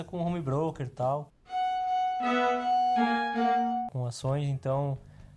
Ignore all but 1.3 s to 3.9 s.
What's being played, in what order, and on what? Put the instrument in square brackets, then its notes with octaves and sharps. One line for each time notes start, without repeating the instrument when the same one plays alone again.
[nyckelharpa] F#5
F#5
[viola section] B3 [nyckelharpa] E5
[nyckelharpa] F#5
[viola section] A#3 [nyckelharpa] G#5
[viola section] A#3 [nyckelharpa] F#5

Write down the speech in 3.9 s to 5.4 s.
com ações, então